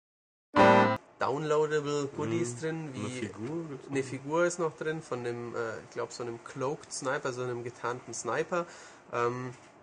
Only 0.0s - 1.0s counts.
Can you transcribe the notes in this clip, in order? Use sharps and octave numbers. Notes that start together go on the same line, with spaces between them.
A2 G3 A#3 C4 D4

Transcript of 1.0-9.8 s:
downloadable Goodies drin, Eine wie Figur gibt's eine Figur ist noch drin von dem, äh, ich glaube, so einem Cloaked Sniper, so einem getarnten Sniper. Ähm,